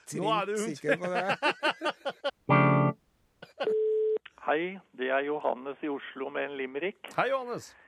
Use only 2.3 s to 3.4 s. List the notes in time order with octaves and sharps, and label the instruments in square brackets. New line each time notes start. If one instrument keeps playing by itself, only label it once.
[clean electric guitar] C#3 F3 A3 D4 G4